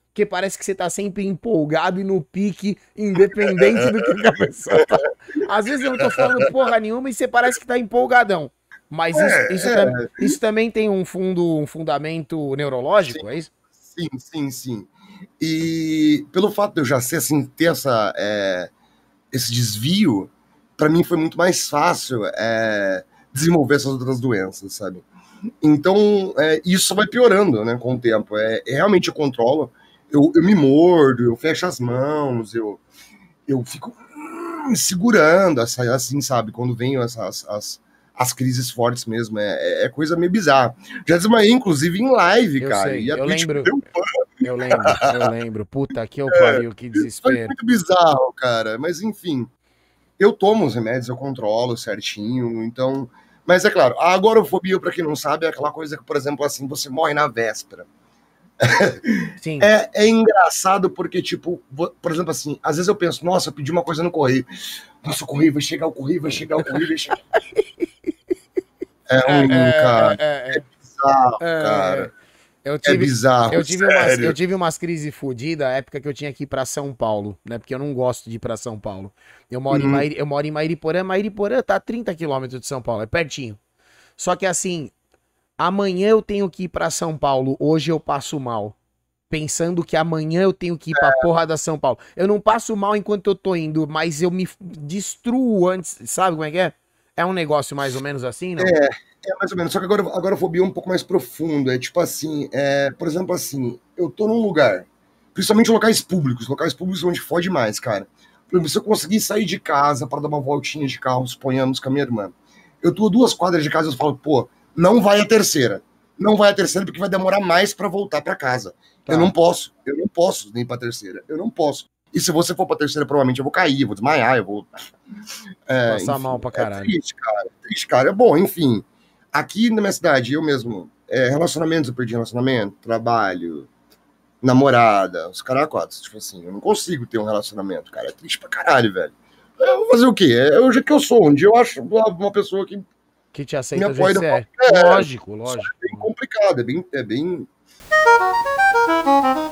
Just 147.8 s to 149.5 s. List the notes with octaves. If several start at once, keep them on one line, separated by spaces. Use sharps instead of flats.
D#5
A#4
F#4
A#5
C#5
G5
A#4
E4
C#4
C4
D#4